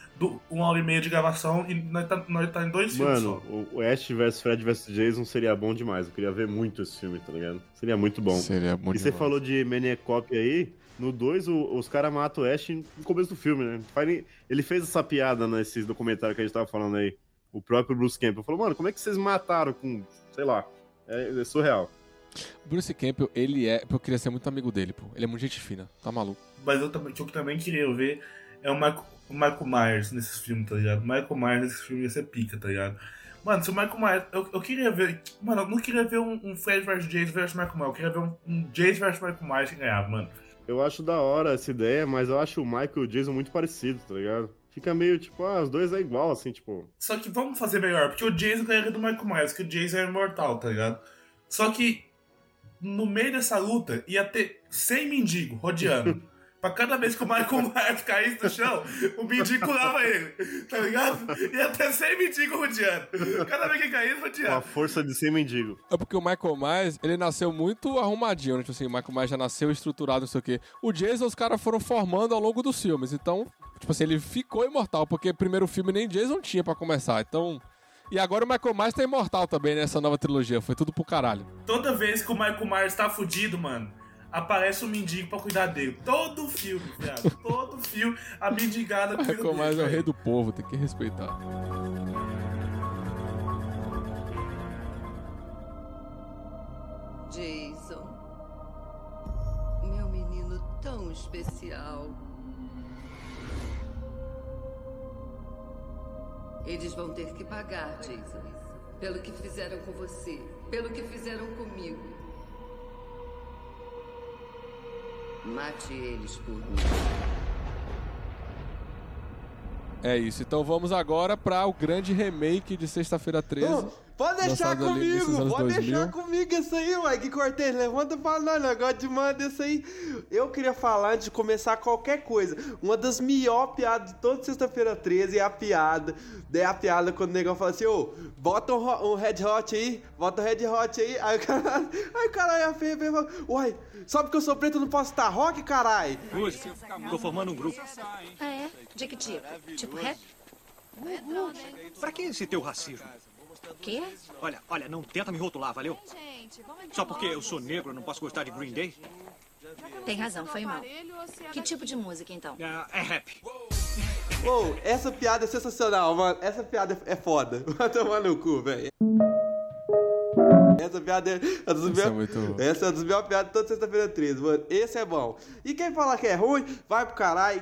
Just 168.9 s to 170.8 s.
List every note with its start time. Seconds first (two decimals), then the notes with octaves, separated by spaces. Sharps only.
169.01 A3
169.20 D#5
169.89 G#4 D#5
170.37 A#3 E4 G4 D5 E5 F5
170.50 F3 F#3 C#4 C#5 E5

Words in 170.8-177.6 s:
Essa piada é. é dos Essa meus- é muito- Essa é dos melhores piadas de toda sexta-feira 13, mano. Esse é bom. E quem falar que é ruim, vai pro caralho.